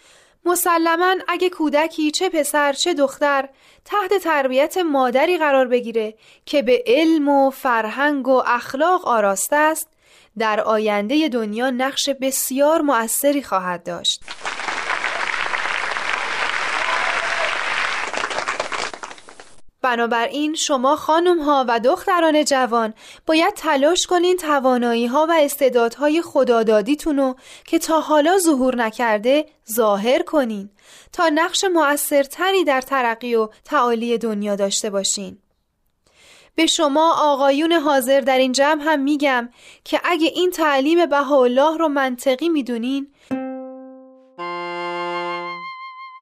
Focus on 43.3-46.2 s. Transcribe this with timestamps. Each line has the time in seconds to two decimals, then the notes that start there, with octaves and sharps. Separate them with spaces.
43.31 C4
44.39 F3 C6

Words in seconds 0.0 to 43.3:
مسلما اگه کودکی چه پسر چه دختر تحت تربیت مادری قرار بگیره که به علم و فرهنگ و اخلاق آراسته است در آینده دنیا نقش بسیار مؤثری خواهد داشت. بنابراین شما خانم ها و دختران جوان باید تلاش کنین توانایی ها و استعدادهای خدادادیتون رو که تا حالا ظهور نکرده ظاهر کنین تا نقش مؤثرتری در ترقی و تعالی دنیا داشته باشین. به شما آقایون حاضر در این جمع هم میگم که اگه این تعلیم بهاءالله رو منطقی می‌دونین